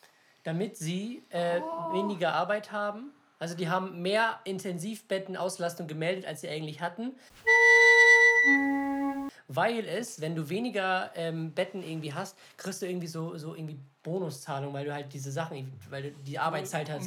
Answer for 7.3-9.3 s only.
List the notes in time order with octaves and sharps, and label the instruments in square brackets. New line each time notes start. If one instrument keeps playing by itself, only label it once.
[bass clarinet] A#4 [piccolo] B6
[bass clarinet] C#4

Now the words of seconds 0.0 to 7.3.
damit sie äh, weniger Arbeit haben. Also die haben mehr Intensivbettenauslastung gemeldet, als sie eigentlich hatten,